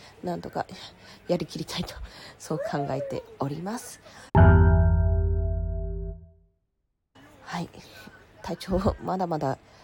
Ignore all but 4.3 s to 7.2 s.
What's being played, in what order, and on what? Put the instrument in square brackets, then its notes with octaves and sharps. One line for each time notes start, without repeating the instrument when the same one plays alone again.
[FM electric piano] G1 E2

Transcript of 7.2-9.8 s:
はい。体調、まだまだ